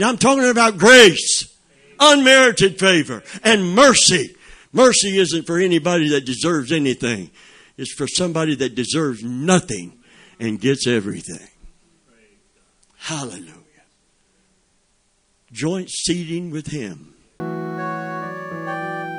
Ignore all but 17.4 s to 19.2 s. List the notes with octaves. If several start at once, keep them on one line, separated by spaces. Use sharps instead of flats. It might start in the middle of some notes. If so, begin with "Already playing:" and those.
Already playing: E3 F#3 A3 F#4
C#5
F#3 D5
E3
G5
F#3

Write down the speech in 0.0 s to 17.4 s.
I'm talking about grace. Unmerited favor and mercy. Mercy isn't for anybody that deserves anything. It's for somebody that deserves nothing and gets everything. Hallelujah. Joint seating with Him.